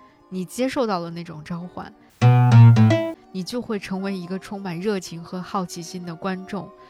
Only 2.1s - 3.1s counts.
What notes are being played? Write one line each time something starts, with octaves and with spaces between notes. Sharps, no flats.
B2
A#2
A2
E4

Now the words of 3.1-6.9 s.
你就会成为一个充满热情和好奇心的观众，